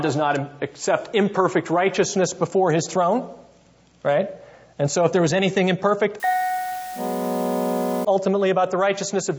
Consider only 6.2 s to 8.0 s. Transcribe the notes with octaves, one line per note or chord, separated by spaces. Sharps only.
F#5 A#6
F#3 G#3 B3